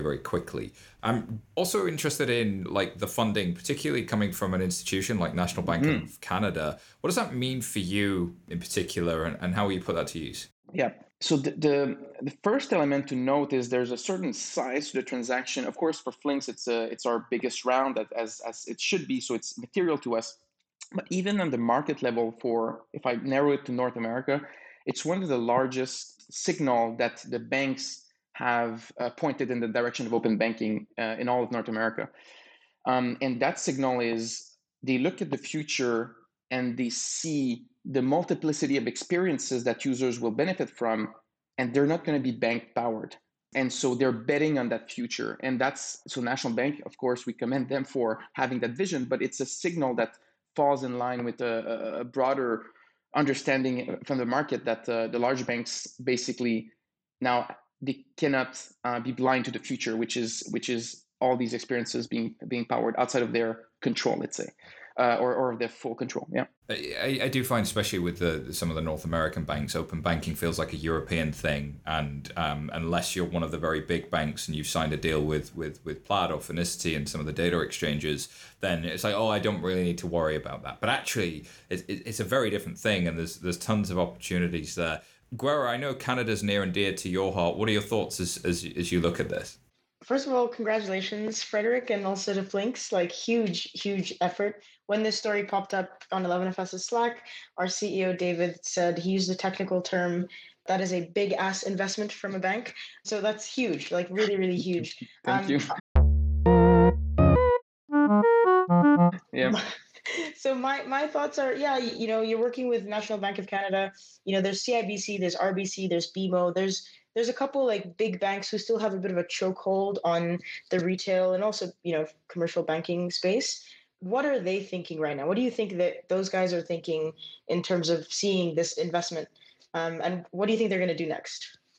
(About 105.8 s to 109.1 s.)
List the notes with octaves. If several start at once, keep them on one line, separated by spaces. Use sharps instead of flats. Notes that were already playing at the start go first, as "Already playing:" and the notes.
D2
F3 A#4
F2 C#3 D#5
B4
D4
G#3
A#4
F#4
F3
D4
F3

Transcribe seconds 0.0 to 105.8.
very quickly. I'm also interested in like the funding, particularly coming from an institution like National Bank mm. of Canada. What does that mean for you in particular, and, and how will you put that to use? Yeah. So the, the, the first element to note is there's a certain size to the transaction. Of course, for Flinks, it's a, it's our biggest round as as it should be. So it's material to us. But even on the market level, for if I narrow it to North America, it's one of the largest signal that the banks have uh, pointed in the direction of open banking uh, in all of North America. Um, and that signal is they look at the future and they see the multiplicity of experiences that users will benefit from, and they're not going to be bank powered. And so they're betting on that future. And that's so National Bank, of course, we commend them for having that vision, but it's a signal that falls in line with a, a broader understanding from the market that uh, the large banks basically now they cannot uh, be blind to the future, which is which is all these experiences being being powered outside of their control, let's say uh, or, or their full control. Yeah, I, I, do find, especially with the some of the North American banks, open banking feels like a European thing, and um, unless you're one of the very big banks and you've signed a deal with with with Plaid or Finicity and some of the data exchanges, then it's like, oh, I don't really need to worry about that. But actually, it, it, it's a very different thing, and there's there's tons of opportunities there. Guerra, I know Canada's near and dear to your heart. What are your thoughts as, as, as you look at this? First of all, congratulations, Frederick, and also to Flinks. Like huge, huge effort. When this story popped up on 11FS's Slack, our CEO David said he used a technical term that is a big ass investment from a bank. So that's huge, like really, really huge. Thank um, you.